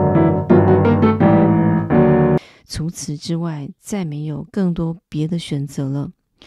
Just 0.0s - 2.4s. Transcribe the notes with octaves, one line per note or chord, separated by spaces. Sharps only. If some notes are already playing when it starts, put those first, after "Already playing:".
Already playing: G#1 F#2 D3 F#3
E3 E4
G1 G2 D#3 F3 F#3 F4
F#3 F#4
A#3 A#4
A3 A4
A1 G#2 E3 G3 G4
D#2 D3 F#3